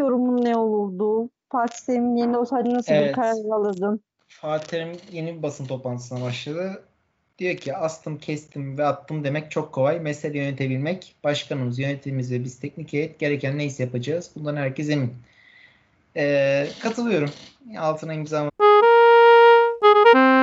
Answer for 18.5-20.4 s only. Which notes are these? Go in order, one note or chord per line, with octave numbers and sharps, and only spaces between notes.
G#4
A#4
G#4
G#4
A#4
C4